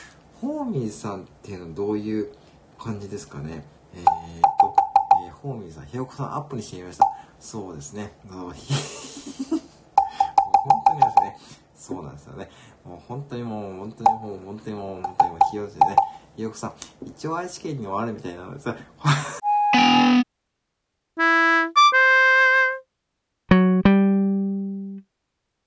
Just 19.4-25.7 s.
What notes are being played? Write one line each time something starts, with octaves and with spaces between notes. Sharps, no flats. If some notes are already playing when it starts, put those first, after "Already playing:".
G#5
B3 G5
E4
D6
C5
F#3
G3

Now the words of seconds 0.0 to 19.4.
ホーミーさんっていうのはどういう感じですかね？えー、っと、えー、ホーミーさん、ひよこさんアップにしてみました。そうですね。本当にですね。そうなんですよね。もう本当にもう、本当にもう、本当にもう、本当にもう、ひよでね。ひよこさん、一応愛知県にもあるみたいなのです